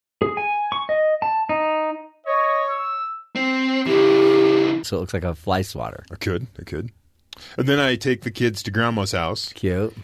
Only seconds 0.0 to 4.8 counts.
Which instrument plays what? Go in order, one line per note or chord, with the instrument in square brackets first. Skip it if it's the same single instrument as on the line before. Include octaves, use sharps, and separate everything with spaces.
[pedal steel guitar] G#4
G#5
C#6
D#5
A5
D#4
[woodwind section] C#5 [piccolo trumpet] D#5
[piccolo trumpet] E6
[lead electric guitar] C4
[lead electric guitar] C#3 E3 [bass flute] G4